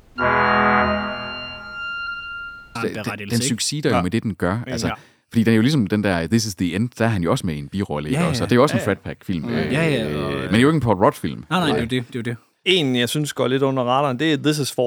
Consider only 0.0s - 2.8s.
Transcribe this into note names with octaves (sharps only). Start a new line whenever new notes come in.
E2 B2 G#3 F6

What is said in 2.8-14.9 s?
har den, den ikke? succeeder jo Ja. med det, den gør. Altså, Ja. Fordi den er jo ligesom den der This is the End, der er han jo også med i en birolle, Ja, ja. også? Og det er jo også en Ja, Frat ja. Pack-film. Ja, ja, øh, og, men det er jo ikke en Paul Rudd-film. Nej, nej, det er jo det. det, er det. En, jeg synes går lidt under radaren, det er This is 40.